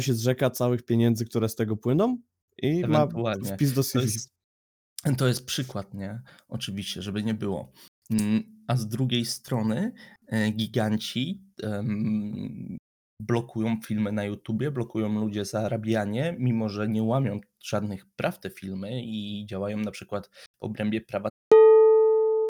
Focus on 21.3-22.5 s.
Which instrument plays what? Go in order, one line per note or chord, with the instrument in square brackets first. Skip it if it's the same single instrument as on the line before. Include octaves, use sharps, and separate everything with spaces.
[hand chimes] A4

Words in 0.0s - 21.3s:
się zrzeka całych pieniędzy, które z tego płyną i ma wpis do To CV. jest, to jest przykład, nie? Oczywiście, żeby nie było. Mm, A z drugiej strony e, giganci em, blokują filmy na YouTubie, blokują ludzie zarabianie, mimo że nie łamią żadnych praw te filmy i działają na przykład w obrębie prawa